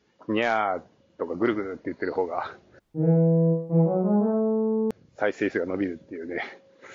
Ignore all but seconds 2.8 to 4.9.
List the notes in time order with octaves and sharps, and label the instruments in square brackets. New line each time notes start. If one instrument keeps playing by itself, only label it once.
[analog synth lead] D#3
E3
E3
F#3
G#3
A3